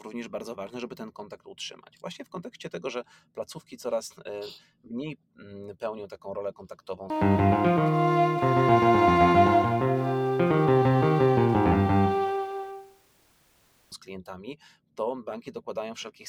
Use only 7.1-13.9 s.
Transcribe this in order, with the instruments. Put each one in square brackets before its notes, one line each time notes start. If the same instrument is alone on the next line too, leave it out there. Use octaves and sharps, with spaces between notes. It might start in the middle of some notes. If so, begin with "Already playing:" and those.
Already playing: [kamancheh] D#4
[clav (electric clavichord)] G2
[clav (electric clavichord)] G2 [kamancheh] F4
[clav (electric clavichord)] G#2
F3
D#3
[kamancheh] F4
[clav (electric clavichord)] C3 [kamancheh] F4
[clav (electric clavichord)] C3
A#2
A#2
G#2
F2
F2
G2
G#2
A#2
C3
[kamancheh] G4
[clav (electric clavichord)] F3
[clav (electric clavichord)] D#3 [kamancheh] G4
[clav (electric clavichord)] C3
C3
D#3
C3
A#2
[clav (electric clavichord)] G#2 [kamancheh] G4
[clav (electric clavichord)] F2
G2
G2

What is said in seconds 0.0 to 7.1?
również bardzo ważne, żeby ten kontakt utrzymać. Właśnie w kontekście tego, że placówki coraz mniej mm, pełnią taką rolę kontaktową